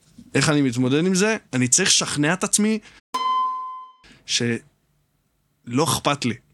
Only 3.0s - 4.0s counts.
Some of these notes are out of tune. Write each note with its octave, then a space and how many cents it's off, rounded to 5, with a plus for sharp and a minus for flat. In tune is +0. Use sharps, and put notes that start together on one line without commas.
C6 -30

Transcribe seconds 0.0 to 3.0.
איך אני מתמודד עם זה? אני צריך לשכנע את עצמי